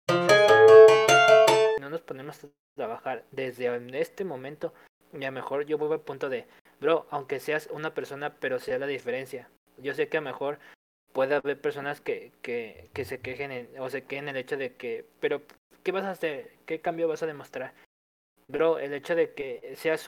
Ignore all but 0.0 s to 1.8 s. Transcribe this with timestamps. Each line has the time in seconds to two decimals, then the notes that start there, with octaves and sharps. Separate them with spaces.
0.09 F3
0.29 G#3 G#5
0.48 A2
0.68 A3
0.88 A3
1.08 A3 F5
1.28 A3
1.47 A3 A5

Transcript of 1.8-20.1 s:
no nos ponemos a trabajar desde este momento, y a lo mejor yo vuelvo al punto de, bro, aunque seas una persona, pero sea la diferencia. Yo sé que a lo mejor puede haber personas que, que, que se quejen en- o se quejen el hecho de que, pero, ¿qué vas a hacer? ¿Qué cambio vas a demostrar? Bro, el hecho de que seas